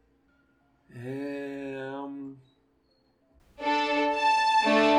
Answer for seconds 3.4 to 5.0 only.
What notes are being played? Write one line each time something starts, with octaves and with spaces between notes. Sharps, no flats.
D4 A4
A5
A3 D4 A4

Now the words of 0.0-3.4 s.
É. hum,